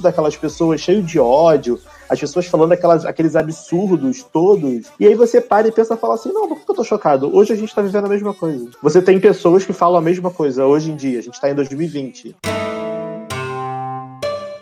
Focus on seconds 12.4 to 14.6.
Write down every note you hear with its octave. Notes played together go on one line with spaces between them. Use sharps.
E3 A3 D#4
C3 C4
D5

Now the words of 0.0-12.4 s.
daquelas pessoas cheio de ódio, as pessoas falando aquelas, aqueles absurdos todos. E aí você para e pensa e fala assim: não, por que eu tô chocado? Hoje a gente tá vivendo a mesma coisa. Você tem pessoas que falam a mesma coisa hoje em dia, a gente tá em 2020.